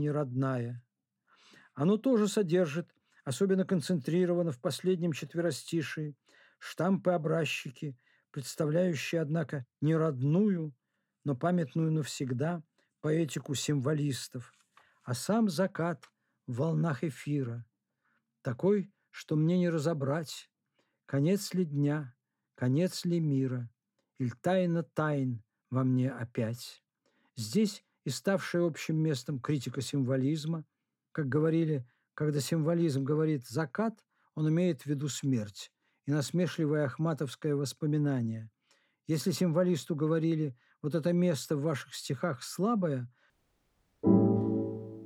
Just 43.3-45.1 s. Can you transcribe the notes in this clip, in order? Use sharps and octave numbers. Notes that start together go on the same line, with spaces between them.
A2 G3 C#4 E4 A4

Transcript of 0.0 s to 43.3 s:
не родная». Оно тоже содержит, особенно концентрированно в последнем четверостишии, штампы-образчики, представляющие, однако, не родную, но памятную навсегда поэтику символистов, а сам закат в волнах эфира, такой, что мне не разобрать, конец ли дня, конец ли мира, или тайна тайн во мне опять. Здесь и ставшая общим местом критика символизма, как говорили, когда символизм говорит «закат», он имеет в виду смерть, и насмешливое ахматовское воспоминание. Если символисту говорили «вот это место в ваших стихах слабое»,